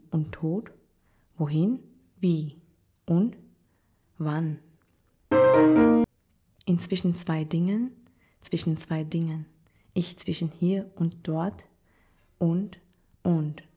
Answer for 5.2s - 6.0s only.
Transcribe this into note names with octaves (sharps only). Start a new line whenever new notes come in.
C3 C5
C5
D#4 A#4
A#3 A#4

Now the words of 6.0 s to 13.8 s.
Inzwischen zwei Dingen, zwischen zwei Dingen. Ich zwischen hier und dort und, und,